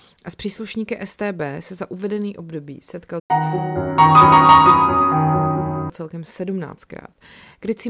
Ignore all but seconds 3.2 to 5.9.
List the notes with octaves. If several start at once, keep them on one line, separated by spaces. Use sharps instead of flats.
D#3 F#5 A#5
F#3
F#2
D#3 A#5 C#6
B5 D#6
F#2
A#5 C#6
F#2
A#5 C#6
F#3 B5 D#6
F#2
D#3
F#2
F#2